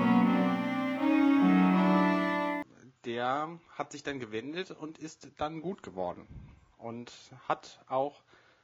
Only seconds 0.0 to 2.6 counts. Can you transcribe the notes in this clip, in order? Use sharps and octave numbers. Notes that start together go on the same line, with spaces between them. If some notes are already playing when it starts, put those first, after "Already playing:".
Already playing: B2 F#3 A#3 B3 C#4
C4 D4
C#4 D#4
D#3 F#3 A3
D4 E4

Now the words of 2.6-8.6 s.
der hat sich dann gewendet und ist dann gut geworden. Und hat auch